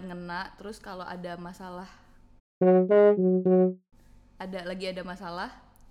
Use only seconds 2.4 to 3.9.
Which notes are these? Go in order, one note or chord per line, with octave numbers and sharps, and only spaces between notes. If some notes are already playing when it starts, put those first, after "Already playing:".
F#3
G#3
F#3
F#3